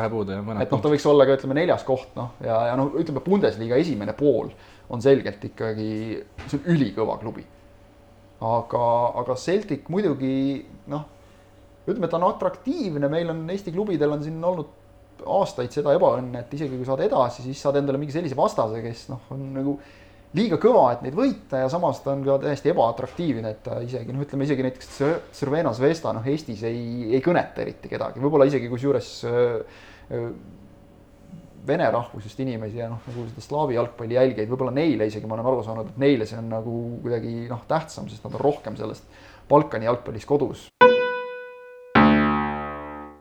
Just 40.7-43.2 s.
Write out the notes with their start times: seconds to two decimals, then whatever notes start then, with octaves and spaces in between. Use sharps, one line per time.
40.81 B4
41.95 D2